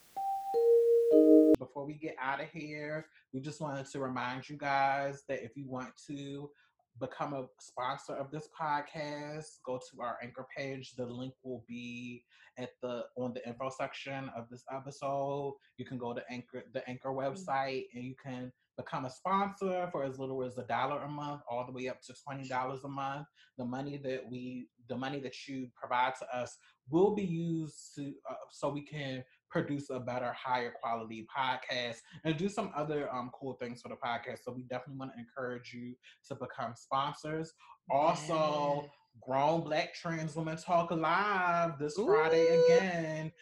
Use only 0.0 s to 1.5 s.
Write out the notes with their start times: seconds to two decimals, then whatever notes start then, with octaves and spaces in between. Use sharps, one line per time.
0.17 G5
0.54 A#4
1.11 D#4 G#4 A#4 D#5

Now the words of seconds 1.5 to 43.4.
Before we get out of here, we just wanted to remind you guys that if you want to become a sponsor of this podcast, go to our anchor page. The link will be at the on the info section of this episode. You can go to anchor the anchor website and you can become a sponsor for as little as a dollar a month, all the way up to twenty dollars a month. The money that we, the money that you provide to us, will be used to uh, so we can produce a better, higher quality podcast and do some other um, cool things for the podcast. So we definitely want to encourage you to become sponsors. Also, Grown Black Trans Women Talk Live this Friday again.